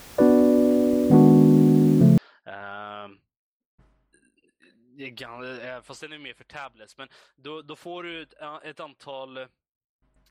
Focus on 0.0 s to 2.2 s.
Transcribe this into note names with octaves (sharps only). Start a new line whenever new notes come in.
B3 D4 F#4 B4 D5
D#3 G#3 B3 D4 F#4
C#3 F3 A3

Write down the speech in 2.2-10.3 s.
eh, fast den är mer för tablets. Men då, då får du ett, ett antal eh,